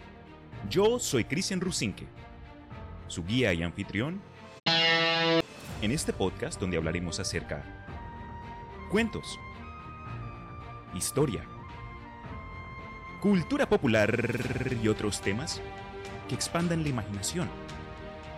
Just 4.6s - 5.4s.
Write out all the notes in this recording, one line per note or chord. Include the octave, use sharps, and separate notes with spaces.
E3